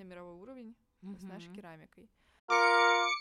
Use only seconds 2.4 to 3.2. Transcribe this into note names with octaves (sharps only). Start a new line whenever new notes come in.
F4 A#4 D6 C#7